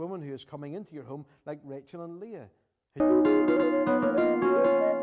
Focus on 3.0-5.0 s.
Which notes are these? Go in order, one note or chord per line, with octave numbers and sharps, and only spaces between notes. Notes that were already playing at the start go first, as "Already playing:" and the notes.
Already playing: B3 C#4 D#4
F#4
F4 G#4
F4 B4
C#5
F4 B4
C#5
B3 C#5
A#3 C#5
C#5
F4 D#5
C#4 F#4
B4
F4 C#5
D#5